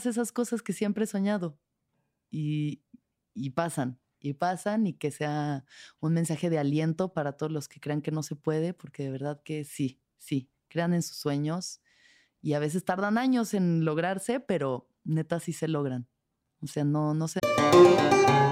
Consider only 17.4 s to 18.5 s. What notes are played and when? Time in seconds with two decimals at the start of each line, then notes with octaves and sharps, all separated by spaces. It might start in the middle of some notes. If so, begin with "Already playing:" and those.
17.43 D5
17.58 D3
17.72 F3
17.85 G3
17.98 D3
18.11 G4
18.28 C#3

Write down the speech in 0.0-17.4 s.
esas cosas que siempre he soñado y, pasan, y pasan y que sea un mensaje de aliento para todos los que crean que no se puede, porque de verdad que sí, sí, crean en sus sueños y a veces tardan años en lograrse, pero neta sí se logran. O sea, no, no se